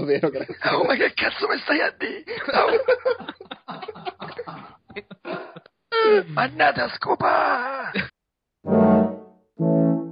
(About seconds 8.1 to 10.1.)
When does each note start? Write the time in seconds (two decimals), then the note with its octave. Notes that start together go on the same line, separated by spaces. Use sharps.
8.65 G2 D#3 F#3 A3
9.59 E3 A3 C#4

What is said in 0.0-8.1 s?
vero, grazie. oh, ma che cazzo mi stai a dire? Oh. Andate a scopare!